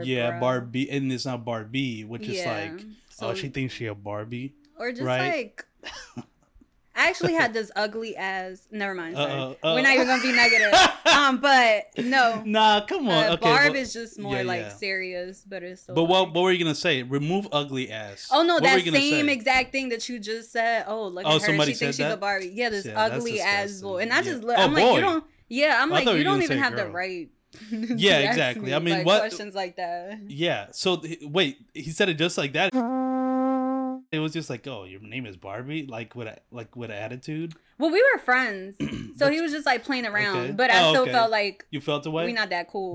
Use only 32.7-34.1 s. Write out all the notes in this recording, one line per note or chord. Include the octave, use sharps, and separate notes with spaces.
C4
A#3
C4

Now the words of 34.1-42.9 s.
It was just like, oh, your name is Barbie, like with a, like with attitude. Well, we were friends, so he was just like playing around. Okay. But I Oh, still okay. felt like You felt away. we not that cool.